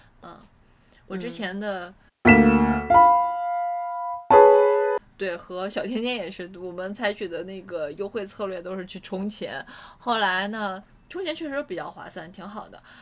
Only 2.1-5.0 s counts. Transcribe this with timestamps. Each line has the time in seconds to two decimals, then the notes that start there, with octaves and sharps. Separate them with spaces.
2.25 D2 A#3 B6 E7
2.90 F5 B5
4.30 G#4 B4 C#5 A5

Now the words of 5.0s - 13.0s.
对和小甜甜也是，我们采取的那个优惠策略都是去充钱，后来呢充钱确实比较划算，挺好的，